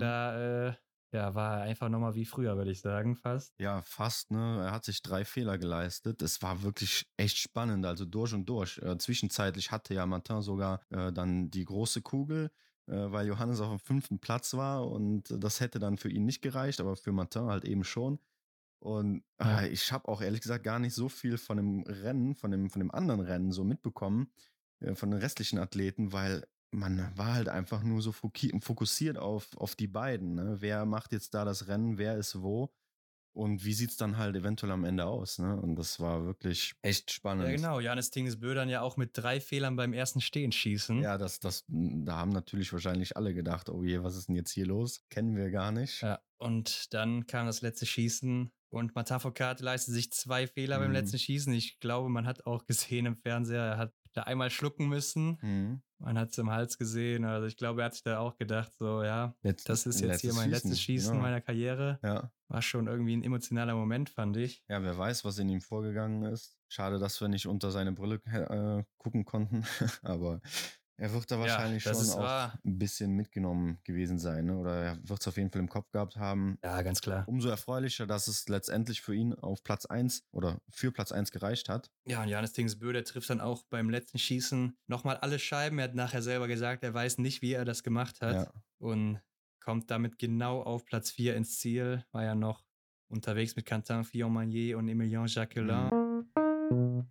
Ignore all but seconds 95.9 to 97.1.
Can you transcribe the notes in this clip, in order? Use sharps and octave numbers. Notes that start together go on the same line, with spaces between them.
A#3
D#4
B2